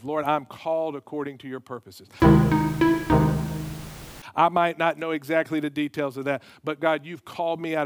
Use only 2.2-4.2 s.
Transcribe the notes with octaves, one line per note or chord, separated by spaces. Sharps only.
D2 C3 D#3 G#3 E4
D#4
E4
D2 C3 D#3 G#3 D#4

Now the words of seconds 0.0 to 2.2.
Lord, I'm called according to your purposes.